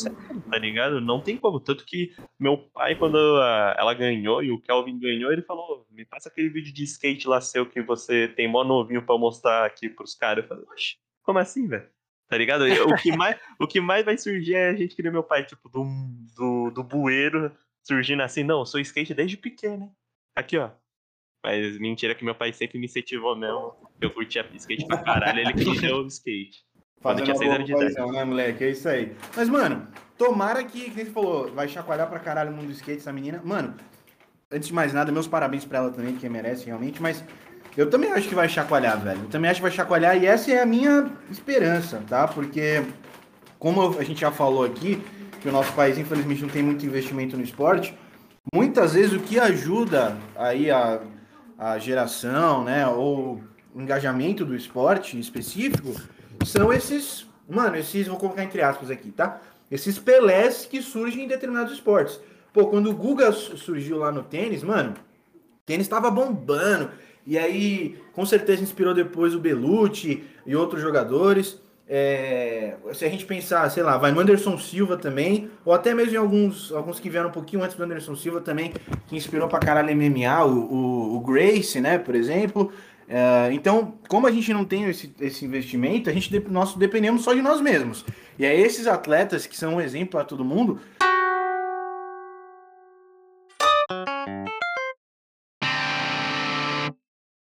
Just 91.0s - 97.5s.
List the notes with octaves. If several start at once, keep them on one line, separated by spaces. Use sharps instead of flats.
F#4 G4
D5 D#6
F#3
C#4
G2
A4
F5
C5
D3 C4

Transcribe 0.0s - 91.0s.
tá ligado? Não tem como. Tanto que meu pai, quando ela ganhou e o Kelvin ganhou, ele falou: me passa aquele vídeo de skate lá seu que você tem mó novinho pra mostrar aqui pros caras. Eu falei, oxe, como assim, velho? Tá ligado? O que, mais, o que mais vai surgir é a gente querer meu pai, tipo, do, do, do bueiro surgindo assim, não, eu sou skate desde pequeno, hein? Aqui, ó. Mas mentira que meu pai sempre me incentivou mesmo. Eu curtia skate pra caralho, ele que deu o skate. Fazendo uma boa né, moleque? É isso aí. Mas, mano, tomara que, que você falou, vai chacoalhar pra caralho o mundo do skate, essa menina. Mano, antes de mais nada, meus parabéns pra ela também, que merece realmente, mas eu também acho que vai chacoalhar, velho. Eu também acho que vai chacoalhar e essa é a minha esperança, tá? Porque, como a gente já falou aqui, que o nosso país, infelizmente, não tem muito investimento no esporte, muitas vezes o que ajuda aí a, a geração, né, ou engajamento do esporte específico são esses, mano, esses, vou colocar entre aspas aqui, tá? Esses Pelés que surgem em determinados esportes. Pô, quando o Guga surgiu lá no tênis, mano, tênis estava bombando. E aí, com certeza inspirou depois o Belucci e outros jogadores. É, se a gente pensar, sei lá, vai no Anderson Silva também, ou até mesmo em alguns, alguns que vieram um pouquinho antes do Anderson Silva também, que inspirou pra caralho MMA, o, o, o Grace, né, por exemplo. É, então, como a gente não tem esse, esse investimento, a gente nós dependemos só de nós mesmos. E aí, esses atletas que são um exemplo para todo mundo,